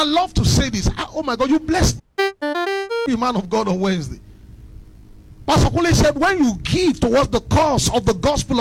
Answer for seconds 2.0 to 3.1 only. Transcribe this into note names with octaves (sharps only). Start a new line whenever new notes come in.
G4
D4
F4
G4
A#4